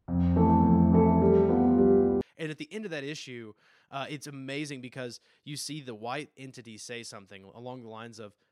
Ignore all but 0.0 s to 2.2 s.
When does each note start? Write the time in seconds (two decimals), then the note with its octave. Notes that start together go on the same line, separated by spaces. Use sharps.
0.08 F2
0.36 E3 A3 E4 A4
0.65 F2
0.92 E3 A3 E4 A4
1.22 G3
1.49 B3 F4
1.78 G3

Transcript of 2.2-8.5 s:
And at the end of that issue, uh, it's amazing because you see the white entity say something along the lines of.